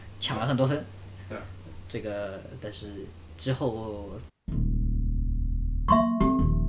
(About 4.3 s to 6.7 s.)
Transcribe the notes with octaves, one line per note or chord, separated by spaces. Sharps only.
D#1 C#2
F#3 A#3 E5 C6 C#6
D3 C4 G4
D#1 F3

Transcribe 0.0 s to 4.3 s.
抢了很多分。对，这个但是之后